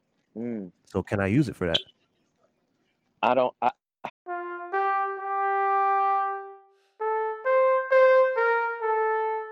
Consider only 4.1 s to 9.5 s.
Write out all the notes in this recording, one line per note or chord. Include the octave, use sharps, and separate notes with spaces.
F4
G4
G4
A4
C5
C5
A#4
A4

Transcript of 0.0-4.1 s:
Mm. So can I use it for that? I don't. I,